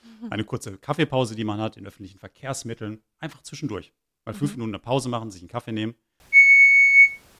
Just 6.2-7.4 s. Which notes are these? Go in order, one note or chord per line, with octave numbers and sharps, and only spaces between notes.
C#7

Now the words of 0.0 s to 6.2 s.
Mhm. Eine kurze Kaffeepause, die man hat in öffentlichen Verkehrsmitteln. Einfach zwischendurch. Mal fünf mhm. Minuten eine Pause machen, sich einen Kaffee nehmen